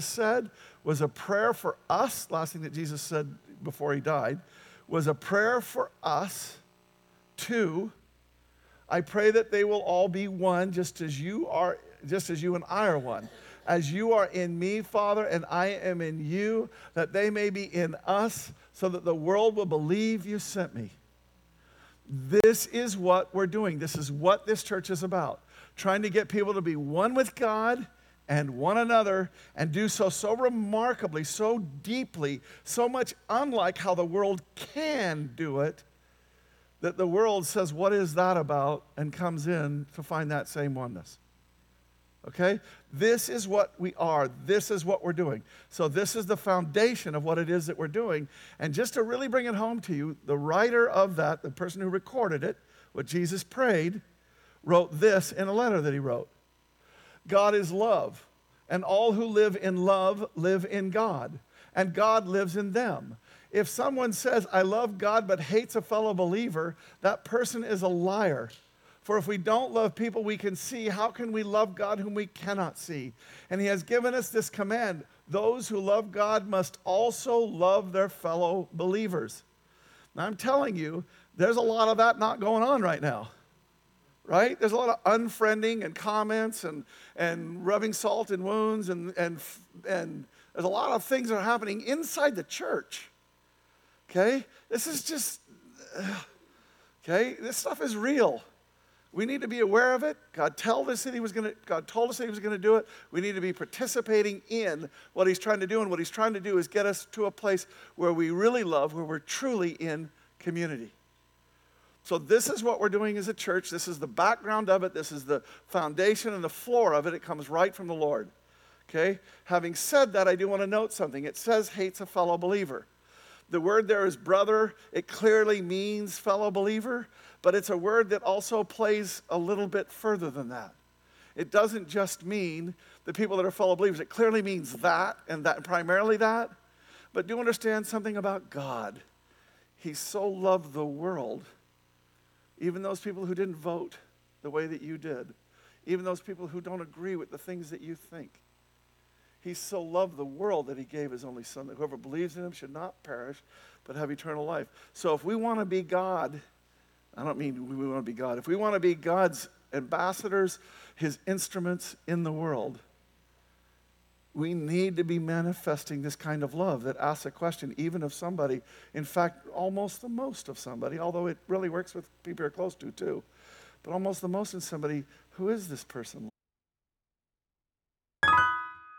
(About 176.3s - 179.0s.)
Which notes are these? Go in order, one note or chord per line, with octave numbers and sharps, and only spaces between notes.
B5 D#6 F#6 G#6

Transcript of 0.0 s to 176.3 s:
said was a prayer for us. Last thing that Jesus said before he died was a prayer for us to I pray that they will all be one just as you are just as you and I are one. As you are in me, Father, and I am in you, that they may be in us, so that the world will believe you sent me. This is what we're doing. This is what this church is about. Trying to get people to be one with God and one another and do so so remarkably, so deeply, so much unlike how the world can do it that the world says, What is that about? and comes in to find that same oneness. Okay? This is what we are. This is what we're doing. So, this is the foundation of what it is that we're doing. And just to really bring it home to you, the writer of that, the person who recorded it, what Jesus prayed, wrote this in a letter that he wrote God is love, and all who live in love live in God, and God lives in them. If someone says, I love God but hates a fellow believer, that person is a liar. For if we don't love people we can see, how can we love God whom we cannot see? And He has given us this command those who love God must also love their fellow believers. Now, I'm telling you, there's a lot of that not going on right now. Right? There's a lot of unfriending and comments and, and rubbing salt in wounds, and, and, and there's a lot of things that are happening inside the church Okay? This is just, okay? This stuff is real. We need to be aware of it. God told us that he was going to God told us that he was going to do it. We need to be participating in what he's trying to do and what he's trying to do is get us to a place where we really love, where we're truly in community. So this is what we're doing as a church. This is the background of it. This is the foundation and the floor of it. It comes right from the Lord. Okay? Having said that, I do want to note something. It says hates a fellow believer. The word there is brother. It clearly means fellow believer, but it's a word that also plays a little bit further than that. It doesn't just mean the people that are fellow believers. It clearly means that and that primarily that. But do understand something about God. He so loved the world, even those people who didn't vote the way that you did, even those people who don't agree with the things that you think. He so loved the world that he gave his only son, that whoever believes in him should not perish, but have eternal life. So if we want to be God, I don't mean we want to be God, if we want to be God's ambassadors, his instruments in the world, we need to be manifesting this kind of love that asks a question, even of somebody, in fact, almost the most of somebody, although it really works with people you're close to too, but almost the most in somebody, who is this person,